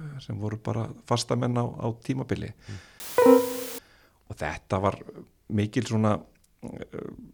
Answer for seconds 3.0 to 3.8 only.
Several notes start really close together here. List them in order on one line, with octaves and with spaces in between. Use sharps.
B4 A#4 C4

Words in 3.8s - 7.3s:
Og þetta var mikil svona uh,